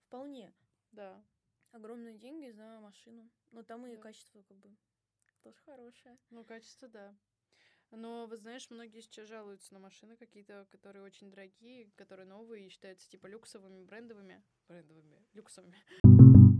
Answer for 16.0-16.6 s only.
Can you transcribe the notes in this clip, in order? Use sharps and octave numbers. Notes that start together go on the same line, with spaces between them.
G2 B2
A2 C3
G2 B2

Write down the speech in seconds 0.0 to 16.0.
вполне. Да. Огромные деньги за машину. Но там и Да. качество как бы тоже хорошее. Ну, качество, да. Но, вы знаешь, многие сейчас жалуются на машины какие-то, которые очень дорогие, которые новые и считаются типа люксовыми, брендовыми. Брендовыми, люксовыми.